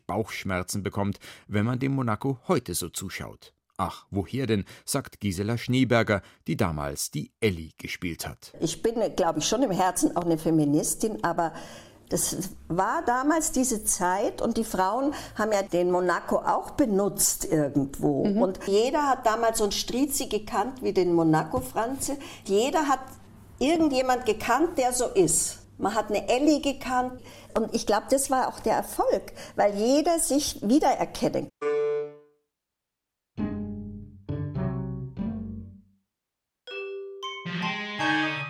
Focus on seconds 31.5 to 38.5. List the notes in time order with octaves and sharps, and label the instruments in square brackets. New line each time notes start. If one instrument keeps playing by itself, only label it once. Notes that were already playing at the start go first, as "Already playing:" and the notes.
[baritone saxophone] D3
[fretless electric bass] F1 G2 G#3 D4
G2 D3
B1 C3 F3 F#3
F#1 G3 A3
[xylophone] G4 B4
C6 C#7
[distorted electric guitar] F3 F#3
[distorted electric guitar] G#3 [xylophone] G5 A5 C6
[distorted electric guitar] D3 [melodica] D#4 G#5 [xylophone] A5 C#6 G6
[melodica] D#6